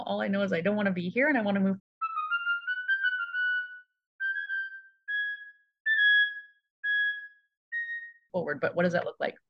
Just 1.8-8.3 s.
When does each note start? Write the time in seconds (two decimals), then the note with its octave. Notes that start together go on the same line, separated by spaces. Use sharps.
2.01 E6
2.16 D#6
2.30 F6
2.45 F6
2.67 F#6
2.88 G6
3.03 F#6
3.19 F6
3.33 F#6
4.20 G6
4.34 G#6
4.48 G6
5.08 G#6
5.86 A6
5.97 G#6
6.84 G#6
7.72 A#6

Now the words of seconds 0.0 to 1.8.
All I know is I don't want to be here and I want to move